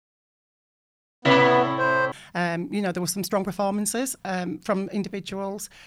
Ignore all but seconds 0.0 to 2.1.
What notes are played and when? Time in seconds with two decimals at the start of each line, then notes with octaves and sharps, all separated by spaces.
1.25 A2 C3 B3 E4
1.79 C5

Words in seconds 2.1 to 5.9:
Um, you know, there were some strong performances um, from individuals